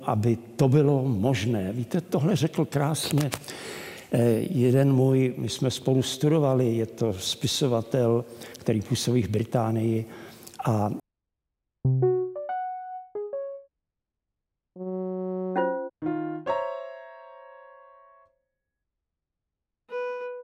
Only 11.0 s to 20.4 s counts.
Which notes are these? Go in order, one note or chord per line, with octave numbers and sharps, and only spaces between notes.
C3
F#4
D5
F#5
G#4
C#5
F#3
C#4 F4 C5
D#3 F4
C5 C#5 E5 A#5
B4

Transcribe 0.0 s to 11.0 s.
aby to bylo možné. Víte, tohle řekl krásně eh, jeden můj, my jsme spolu studovali, je to spisovatel, který působí v Británii a